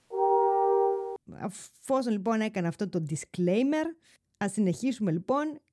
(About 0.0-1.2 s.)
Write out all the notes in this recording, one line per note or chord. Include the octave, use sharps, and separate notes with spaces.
G4 A#4